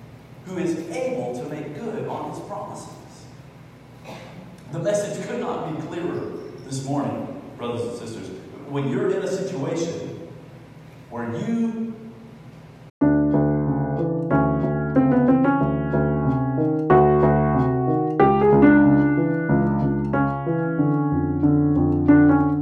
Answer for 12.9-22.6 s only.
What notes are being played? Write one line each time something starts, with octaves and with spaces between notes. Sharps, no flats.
D2 D4
D2
C#3
E3
D2 C#4
D2
C#3 C4
B3
E3 C4
C#4
D2
D2
C3
D#3
D2 F#4
D2
C3
D#3
C#2 G4
G#4
C#2
D4
C#3
E3
C#2
C#2
C#3 C#4
E3
D3
F2
D3
F2
D3 D4
C#4